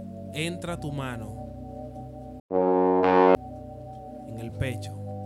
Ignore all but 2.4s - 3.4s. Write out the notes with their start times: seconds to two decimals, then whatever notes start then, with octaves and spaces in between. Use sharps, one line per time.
2.51 F#2
3.03 F#2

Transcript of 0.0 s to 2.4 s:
entra tu mano